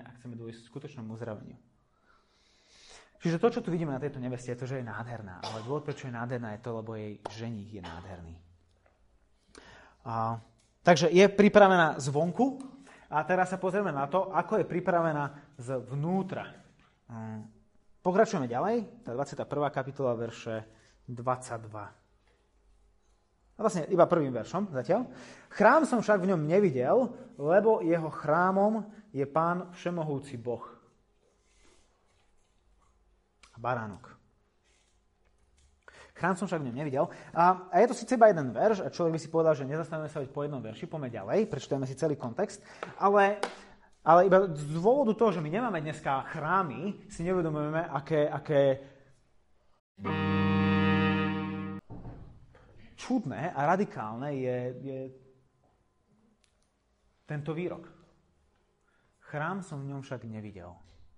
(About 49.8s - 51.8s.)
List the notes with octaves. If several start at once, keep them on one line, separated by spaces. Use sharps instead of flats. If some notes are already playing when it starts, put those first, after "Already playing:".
G2 D#3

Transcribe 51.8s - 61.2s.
čudné a radikálne je, je tento výrok. Chrám som v ňom však nevidel.